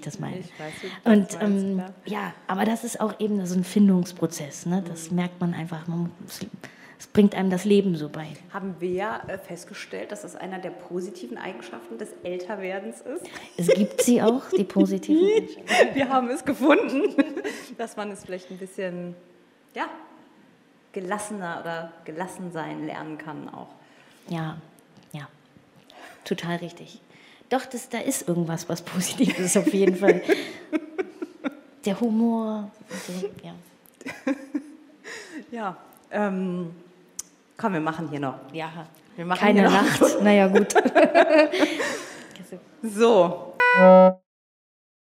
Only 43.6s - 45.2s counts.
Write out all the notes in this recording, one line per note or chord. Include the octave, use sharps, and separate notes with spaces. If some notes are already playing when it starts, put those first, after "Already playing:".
Already playing: B4
F#3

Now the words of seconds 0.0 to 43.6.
das meine. Ich weiß, du und meinst, ähm, ja, aber das ist auch eben so ein Findungsprozess. Ne? Das mhm. merkt man einfach. Man muss, es bringt einem das Leben so bei. Haben wir ja äh, festgestellt, dass das einer der positiven Eigenschaften des Älterwerdens ist. Es gibt sie auch, die positiven Eigenschaften. Wir haben es gefunden, dass man es vielleicht ein bisschen ja, gelassener oder gelassen sein lernen kann auch. Ja, ja, total richtig. Doch, das, da ist irgendwas, was positiv ist auf jeden Fall. Der Humor. Ja. ja, ähm, Komm, wir machen hier noch. Ja, wir machen keine Nacht. naja, gut. so,